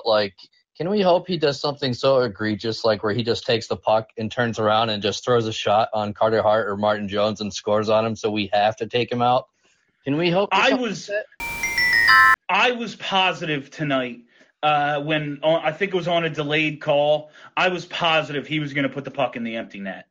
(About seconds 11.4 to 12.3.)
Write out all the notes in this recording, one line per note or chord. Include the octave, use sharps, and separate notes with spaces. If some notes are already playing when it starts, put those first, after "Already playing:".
Already playing: A#5 D7
C7
B6
A#6
C6 E6 G6 A6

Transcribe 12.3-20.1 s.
I was positive tonight uh, when on, I think it was on a delayed call. I was positive he was going to put the puck in the empty net.